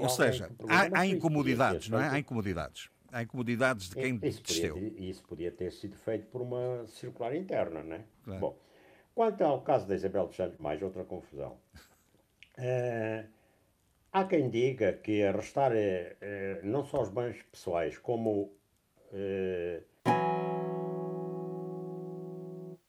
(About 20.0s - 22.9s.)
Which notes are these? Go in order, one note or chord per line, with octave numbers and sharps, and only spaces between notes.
E3 F#3 C#4 G5 G#5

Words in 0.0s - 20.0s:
Ou seja, há, "Mas há incomodidades, não é? Há incomodidades. Há incomodidades de quem isso podia, desceu. ter- isso podia ter sido feito por uma circular interna, não é? Claro. Bom, quanto ao caso da Isabel dos Santos, mais outra confusão. Eh, há quem diga que arrestar eh, eh, não só os bens pessoais, como